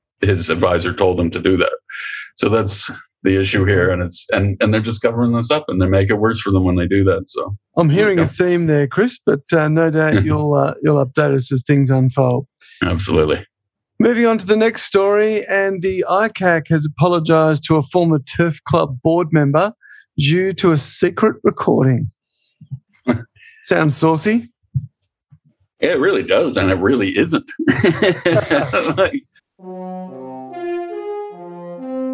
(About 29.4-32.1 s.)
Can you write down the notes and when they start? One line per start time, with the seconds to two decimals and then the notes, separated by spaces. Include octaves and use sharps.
29.60 F#3
30.08 C3
30.49 F4
30.89 G#4
31.32 F3
31.77 C4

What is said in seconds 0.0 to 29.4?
his advisor told him to do that. So that's the issue here, and it's and and they're just covering this up, and they make it worse for them when they do that. So I'm hearing a theme there, Chris, but uh, no doubt you'll uh, you'll update us as things unfold. absolutely. Moving on to the next story, and the ICAC has apologised to a former Turf Club board member due to a secret recording. Sounds saucy. Yeah, it really does, and it really isn't. Like,